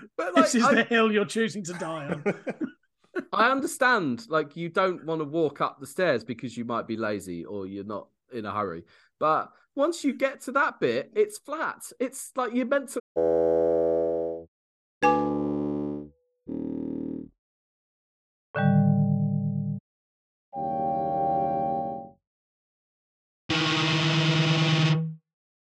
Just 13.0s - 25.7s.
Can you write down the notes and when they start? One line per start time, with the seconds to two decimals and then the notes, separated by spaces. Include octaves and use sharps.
13.17 E2
15.03 D2 B4 G#5 D6
16.47 D#1
18.55 A2 D3 D#3 G3
20.54 F#1 D#2 G3 C#5 F5 G5
23.50 D#3 E3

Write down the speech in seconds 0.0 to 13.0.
but like, this is I, the hill you're choosing to die on. I understand, like you don't want to walk up the stairs because you might be lazy or you're not in a hurry. But once you get to that bit, it's flat. It's like you're meant to.